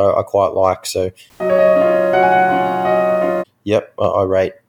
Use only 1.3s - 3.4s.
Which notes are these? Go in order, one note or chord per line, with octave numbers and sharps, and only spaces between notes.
F#3 D#5
C#5
D#5
C#4
F4
F#3 F#5
G#5
F#5
C#4 F4
F#3 D#5
C#4 F4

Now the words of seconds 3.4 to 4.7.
yep, I, I rate.